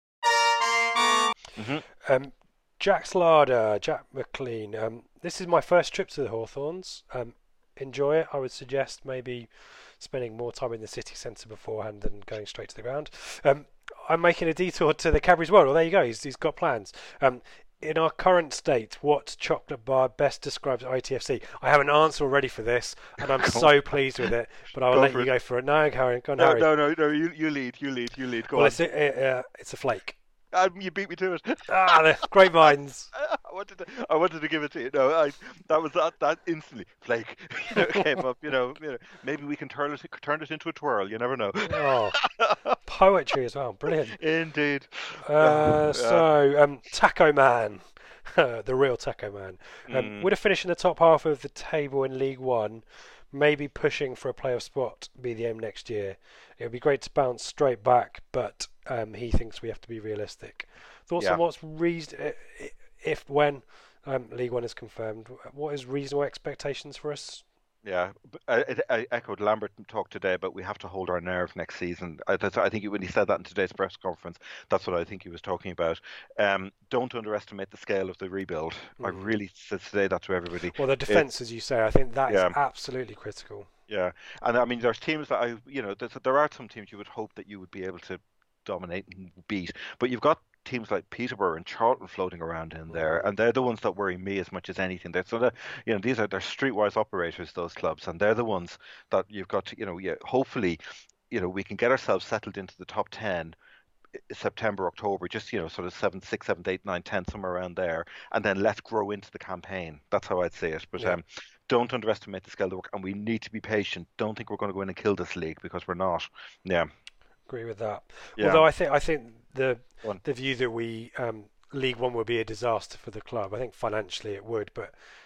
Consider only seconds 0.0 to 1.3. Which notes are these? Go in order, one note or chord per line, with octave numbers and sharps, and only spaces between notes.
A#4 D5 A#5
A#3 C6
A3 B3 A#5 C#6 D6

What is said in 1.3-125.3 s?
hmm Um, Jack Slarda, Jack McLean. Um, this is my first trip to the Hawthorns. Um, enjoy it. I would suggest maybe spending more time in the city centre beforehand than going straight to the ground. Um, I'm making a detour to the Cadbury's World. Well, there you go. He's, he's got plans. Um, in our current state, what chocolate bar best describes ITFC? I have an answer already for this, and I'm so pleased with it. But I'll let you it. go for it. No, Harry, go on, No, Harry. no, no, no. You you lead, you lead, you lead. Go well, on. it's a, uh, it's a flake. Um, you beat me to it. Ah, the great minds. I wanted to, I wanted to give it to you. No, I, that was that, that instantly. Flake you know, came up. You know, you know, maybe we can turn it, turn it into a twirl. You never know. Oh, poetry as well. Brilliant. Indeed. Uh, so, um, Taco Man, the real Taco Man, um, Mm. would have finished in the top half of the table in League One, maybe pushing for a playoff spot be the aim next year. It would be great to bounce straight back, but um, he thinks we have to be realistic. Thoughts Yeah. on what's reason if when um, League One is confirmed? What is reasonable expectations for us? Yeah, I, I I echoed Lambert talk today but we have to hold our nerve next season. I, that's, I think when he said that in today's press conference, that's what I think he was talking about. Um, don't underestimate the scale of the rebuild. I Mhm. really say that to everybody. Well, the defence, as you say, I think that is Yeah. absolutely critical. Yeah, and I mean, there's teams that I, you know, there are some teams you would hope that you would be able to dominate and beat, but you've got teams like Peterborough and Charlton floating around in there, and they're the ones that worry me as much as anything. They're sort of, you know, these are they're streetwise operators, those clubs, and they're the ones that you've got to, you know, yeah, hopefully, you know, we can get ourselves settled into the top ten September, October, just you know, sort of seven, six, seven, eight, nine, ten, somewhere around there, and then let's grow into the campaign. That's how I'd say it. But Yeah. um, don't underestimate the scale of the work, and we need to be patient. Don't think we're going to go in and kill this league because we're not. Yeah, Agree with that. Yeah. Although I think I think the the view that we um, League One would be a disaster for the club. I think financially it would, but